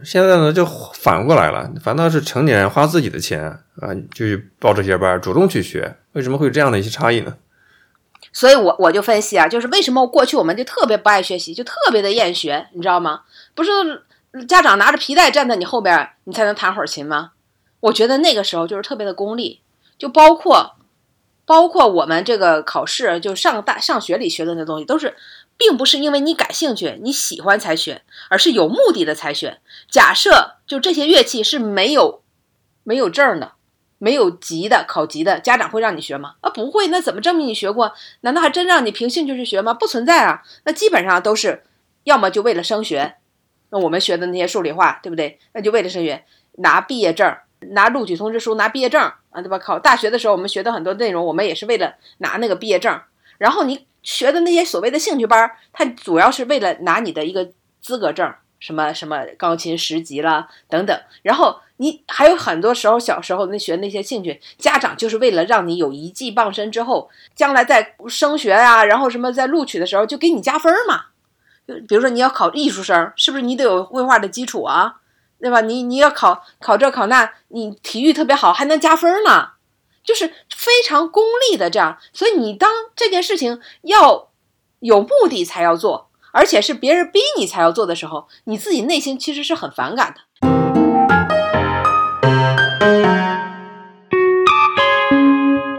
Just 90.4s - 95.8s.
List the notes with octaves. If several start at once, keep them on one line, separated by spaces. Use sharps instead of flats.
C3 D#3 E3 C4
A#3 D#4 E4 A4
G5
F2 F3 A4 G#5 F6 G#6
D#5
F1
D#6
C3
G6
G#3
F#3
F#4
A5 D6 D#6
G#4 C#5 C6
C#4